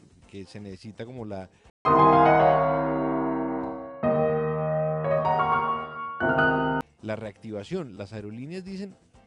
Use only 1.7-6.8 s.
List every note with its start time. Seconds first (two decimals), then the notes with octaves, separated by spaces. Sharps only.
1.85 C2 C3 D#3 C6 D#6
1.98 G#5 C6
2.12 F5 G#5
2.26 D#5 F#5
2.40 C#5 F5
4.03 D#2 D#3 D#5
5.04 C#5
5.11 D#5
5.25 F#5 A#5
5.39 C#6 F6
5.52 C#6 F6
6.20 C#2 C3 D#3 F#6
6.29 F6
6.38 D#6 F#6